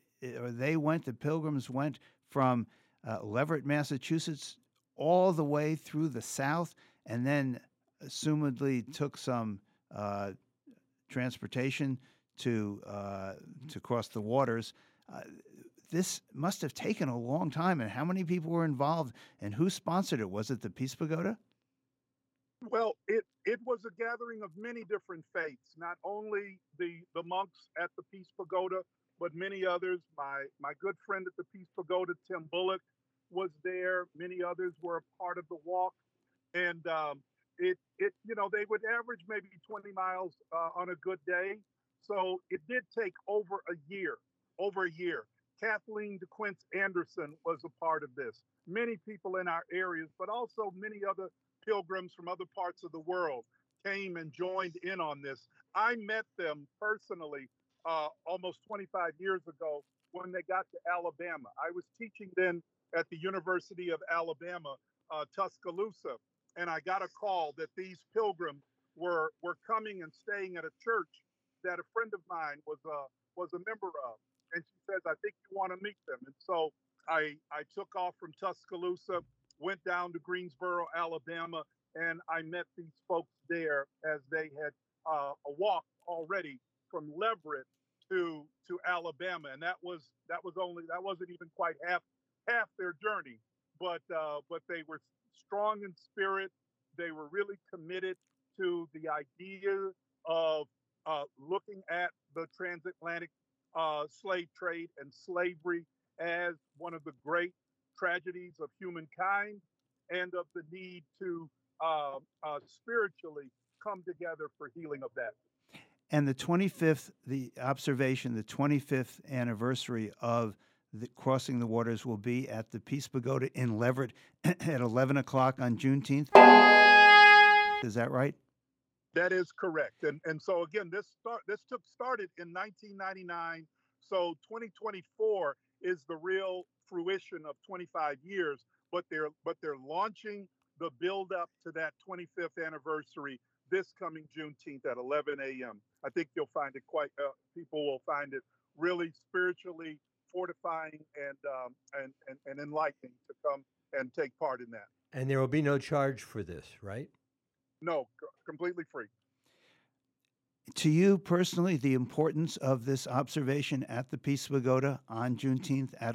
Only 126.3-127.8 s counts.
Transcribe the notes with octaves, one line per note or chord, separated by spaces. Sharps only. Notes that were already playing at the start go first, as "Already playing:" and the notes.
G#3 B3 G#4 A5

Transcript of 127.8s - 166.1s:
Is that right? That is correct. And and so again, this start this took started in 1999. So 2024 is the real fruition of 25 years. But they're but they're launching the build up to that 25th anniversary this coming Juneteenth at 11 a.m. I think you'll find it quite. Uh, people will find it really spiritually fortifying and, um, and and and enlightening to come and take part in that. And there will be no charge for this, right? No, c- completely free. To you personally, the importance of this observation at the Peace Pagoda on Juneteenth at